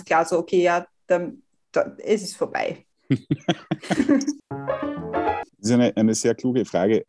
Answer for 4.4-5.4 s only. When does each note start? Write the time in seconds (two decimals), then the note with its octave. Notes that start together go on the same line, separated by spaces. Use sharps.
4.51 C#3
4.68 C5 C#5 D#5
4.82 D4
4.97 E2 A3
5.13 D#4 F4 A4 C#5 E5
5.26 G#4 A#4 E5 F5 G5 G#5